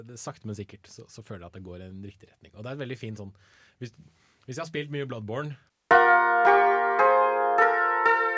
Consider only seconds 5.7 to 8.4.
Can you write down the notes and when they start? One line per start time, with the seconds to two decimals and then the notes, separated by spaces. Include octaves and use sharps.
5.91 A#3 F4 A#4 F#5
6.45 A#3 G4 C#6
6.99 G#4 C5
7.58 A4 A#4
8.06 A4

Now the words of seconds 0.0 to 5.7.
sakte, men sikkert så, så føler jeg at det går i en riktig retning. Og det er et veldig fint sånn hvis, hvis jeg har spilt mye Bloodborne